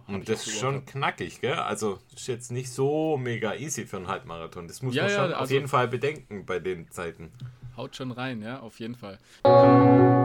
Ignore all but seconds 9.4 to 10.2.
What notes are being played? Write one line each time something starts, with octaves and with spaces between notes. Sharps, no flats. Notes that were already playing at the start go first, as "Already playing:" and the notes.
B2 C#4
B2
B2
B2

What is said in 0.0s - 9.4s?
Und das ist schon knackig, gell? Also ist jetzt nicht so mega easy für einen Halbmarathon. Das muss Ja, man ja, schon auf also- jeden Fall bedenken bei den Zeiten. Haut schon rein, ja, auf jeden Fall.